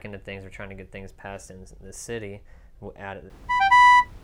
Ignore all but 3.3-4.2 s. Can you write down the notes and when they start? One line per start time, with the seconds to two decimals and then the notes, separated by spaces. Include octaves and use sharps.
3.49 B5
3.60 G5
3.71 B5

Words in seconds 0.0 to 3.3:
end of things, we're trying to get things passed in the city out of,